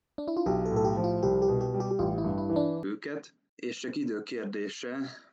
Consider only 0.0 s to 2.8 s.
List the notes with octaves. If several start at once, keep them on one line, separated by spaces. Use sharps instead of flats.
D4
E4
F4
B1 G4
A4
A2
A4
G4
F3
F4
C2 G4
G4
B2
G4
G3
G4
G4
A1 F4
E4
G2
E4
E3
D4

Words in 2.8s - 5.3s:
őket, és csak idő kérdése,